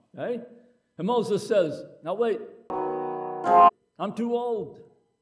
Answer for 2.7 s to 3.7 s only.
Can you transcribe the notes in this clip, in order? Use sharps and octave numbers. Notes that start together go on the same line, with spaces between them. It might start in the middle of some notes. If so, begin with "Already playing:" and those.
Already playing: D#3 F#3 B3
F3 G#3 C4 F4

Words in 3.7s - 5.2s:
I'm too old.